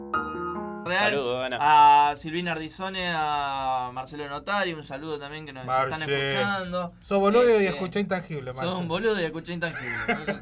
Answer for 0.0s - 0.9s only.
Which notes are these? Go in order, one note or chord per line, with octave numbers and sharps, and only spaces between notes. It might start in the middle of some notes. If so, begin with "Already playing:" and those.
Already playing: C#2
D#2 D#6 F6
F3
G#3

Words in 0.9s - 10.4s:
real. Saludo, Ana. A Silvina Ardizone, a Marcelo Notari, un saludo también que nos están escuchando. Sos boludo y Este, escuché intangible, Son Marce. un boludo y escuché intangible.